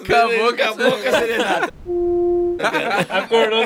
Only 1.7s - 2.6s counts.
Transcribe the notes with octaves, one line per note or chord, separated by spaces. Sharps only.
F4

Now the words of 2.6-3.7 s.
cara. Acordou